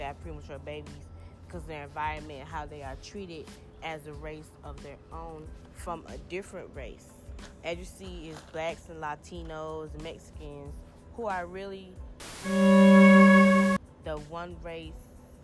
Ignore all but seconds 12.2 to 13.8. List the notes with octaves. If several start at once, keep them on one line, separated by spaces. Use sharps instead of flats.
G3 C#5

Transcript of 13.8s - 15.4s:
the one race